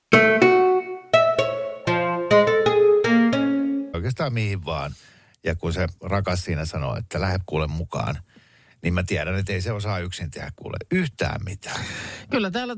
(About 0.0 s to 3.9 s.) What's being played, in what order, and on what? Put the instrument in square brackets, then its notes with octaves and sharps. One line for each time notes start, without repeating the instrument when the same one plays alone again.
[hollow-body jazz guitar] A3
F#4
[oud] E5
C#5
F3
G#3
A4
G#4
A#3
C#4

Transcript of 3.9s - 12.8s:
oikeastaan mihin vaan. Ja kun se rakas siinä sanoo, että lähde kuule mukaan, niin mä tiedän, että ei se osaa yksin tehdä kuule yhtään mitään. Kyllä täällä